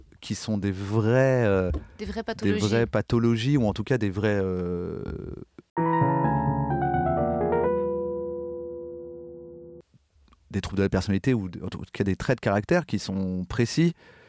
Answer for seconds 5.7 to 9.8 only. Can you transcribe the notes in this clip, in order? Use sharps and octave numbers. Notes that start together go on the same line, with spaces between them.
E3 A#5
B5
A#5
C#3
A5
D2 G#5
C#3
F3 G5
F#5
E2 F#5
E5
A#3 D5
F3 G#4
A#4
G3 B4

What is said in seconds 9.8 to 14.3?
des troubles de la personnalité, ou en tout cas des traits de caractère qui sont précis,